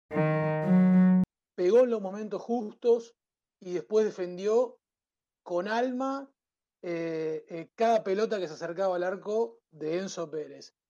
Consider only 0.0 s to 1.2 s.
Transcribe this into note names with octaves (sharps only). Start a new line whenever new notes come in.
D#3
F#3